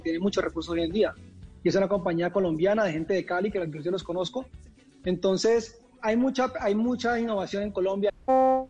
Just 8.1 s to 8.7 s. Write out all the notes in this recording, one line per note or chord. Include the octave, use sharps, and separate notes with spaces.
C4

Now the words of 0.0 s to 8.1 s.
tiene muchos recursos hoy en día. Y es una compañía colombiana de gente de Cali, que yo los conozco. Entonces, hay mucha, hay mucha innovación en Colombia,